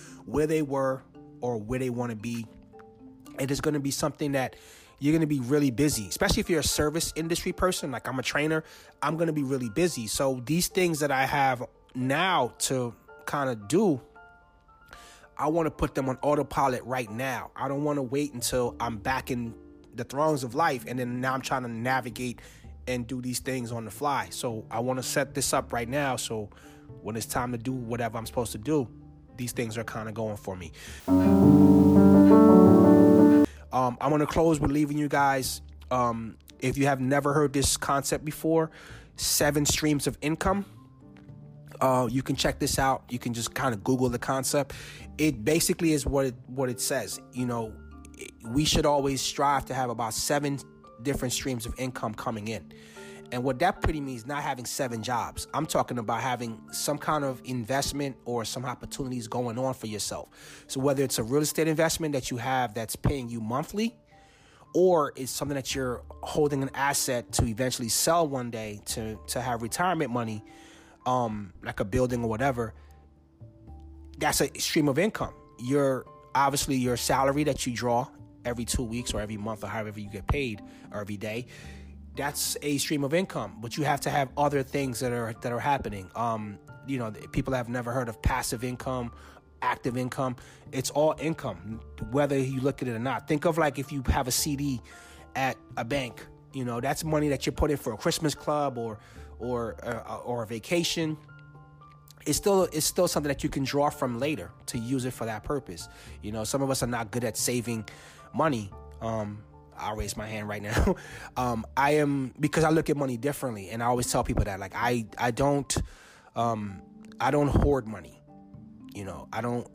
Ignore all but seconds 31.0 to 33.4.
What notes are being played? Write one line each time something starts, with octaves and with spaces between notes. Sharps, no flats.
F#2
G3
D3
F#2
F#2
G3
D4
A3
F#3
A2
D4
A3
D4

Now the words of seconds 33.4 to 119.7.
Um, I'm going to close with leaving you guys. Um, if you have never heard this concept before, seven streams of income. Uh, you can check this out. You can just kind of Google the concept. It basically is what it what it says. You know, we should always strive to have about seven different streams of income coming in. And what that pretty means not having seven jobs. I'm talking about having some kind of investment or some opportunities going on for yourself. So whether it's a real estate investment that you have that's paying you monthly, or it's something that you're holding an asset to eventually sell one day to to have retirement money, um, like a building or whatever. That's a stream of income. Your obviously your salary that you draw every two weeks or every month or however you get paid or every day that's a stream of income but you have to have other things that are that are happening. Um you know people have never heard of passive income active income it's all income whether you look at it or not. Think of like if you have a cd at a bank you know that's money that you're putting for a christmas club or or uh, or a vacation. It's still it's still something that you can draw from later to use it for that purpose. You know some of us are not good at saving money um I'll raise my hand right now. Um, I am because I look at money differently, and I always tell people that like I I don't um, I don't hoard money. You know, I don't.